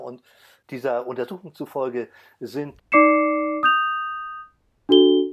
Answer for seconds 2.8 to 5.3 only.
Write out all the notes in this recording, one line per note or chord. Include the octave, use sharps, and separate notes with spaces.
D#4 D5 D6 C7 C#7 E7
D#6 G6 F7
D4 F#4 A4 G7